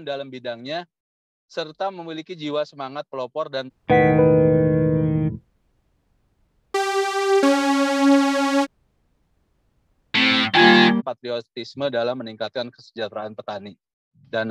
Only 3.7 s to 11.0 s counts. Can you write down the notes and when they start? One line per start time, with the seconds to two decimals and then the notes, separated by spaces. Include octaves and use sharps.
3.90 E1 A2 D#3 B4 F#5 B6
4.18 B4
6.74 G4
7.43 C#4
10.15 A2 C4
10.55 D#3 G3 A#3 F4 G5 G#5 G#6